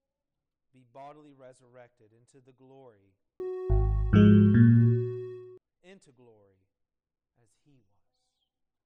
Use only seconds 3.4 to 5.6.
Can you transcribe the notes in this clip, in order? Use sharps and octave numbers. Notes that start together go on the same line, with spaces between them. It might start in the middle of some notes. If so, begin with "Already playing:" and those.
Already playing: F#4
G#1
G#2 F3 G#3
A#2